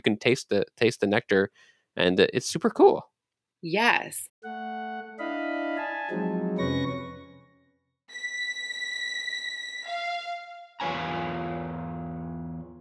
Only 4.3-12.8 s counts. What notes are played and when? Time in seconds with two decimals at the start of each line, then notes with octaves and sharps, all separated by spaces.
4.44 A3 F#5
5.19 D4 E4 D#5 F5 B5
5.77 G#5 A5
6.10 F3 F#3 G#3 C4 D#4
6.58 F2 C3 C#4 B4 C#6 A#6
8.12 B6
9.88 F5
10.80 E2 F4 B4 C#5 G#5 A#5